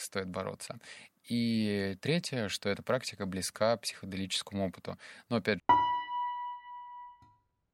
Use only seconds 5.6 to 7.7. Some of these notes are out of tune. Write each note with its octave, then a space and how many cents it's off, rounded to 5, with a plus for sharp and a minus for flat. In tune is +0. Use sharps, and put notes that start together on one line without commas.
B5 -20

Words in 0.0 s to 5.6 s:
стоит бороться. И третье, что эта практика близка психоделическому опыту. Но, опять